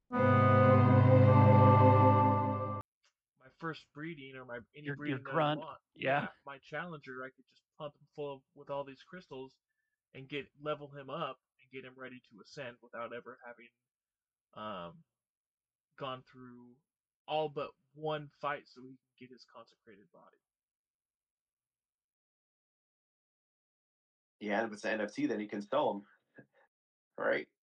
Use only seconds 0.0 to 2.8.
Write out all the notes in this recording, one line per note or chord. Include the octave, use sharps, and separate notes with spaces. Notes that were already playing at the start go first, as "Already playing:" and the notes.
G#2 C3 B3 C5
D4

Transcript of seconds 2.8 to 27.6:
my first breeding or my any Your- your breeding that grunt, I want. yeah. my challenger, I could just pump him full of with all these crystals and get level him up and get him ready to ascend without ever having um gone through all but one fight so he can get his consecrated body. Yeah, and if it's an NFT, then you can sell them, right?